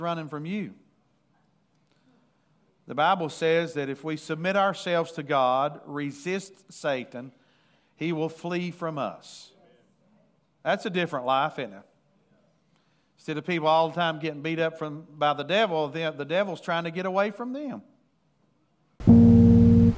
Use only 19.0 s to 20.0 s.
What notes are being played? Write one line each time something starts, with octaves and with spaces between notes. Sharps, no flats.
A#1 G2 A#3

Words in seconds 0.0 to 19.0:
running from you? The Bible says that if we submit ourselves to God, resist Satan, he will flee from us. That's a different life, isn't it? Instead of people all the time getting beat up from, by the devil, the, the devil's trying to get away from them.